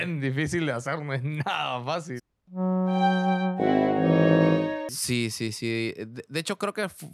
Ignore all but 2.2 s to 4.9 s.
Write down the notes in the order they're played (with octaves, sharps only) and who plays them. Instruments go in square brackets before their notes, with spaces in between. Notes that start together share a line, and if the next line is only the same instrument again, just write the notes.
[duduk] F#3
[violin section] G5
[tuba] G#1 [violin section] C4 E4 F#4
[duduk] E3 [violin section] D#4 C#5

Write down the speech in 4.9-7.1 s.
Sí, sí, sí. De, de hecho, creo que